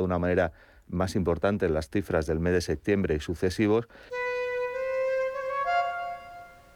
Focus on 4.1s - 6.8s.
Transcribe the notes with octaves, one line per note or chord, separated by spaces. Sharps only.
B4
C5
C#5
C5
C#5
F5